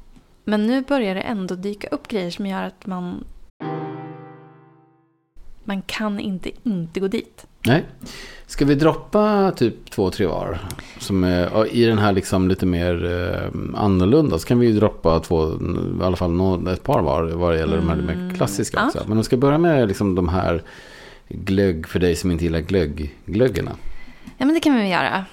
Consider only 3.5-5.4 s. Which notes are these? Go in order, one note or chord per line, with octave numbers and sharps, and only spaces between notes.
C3 D#3 E3 G4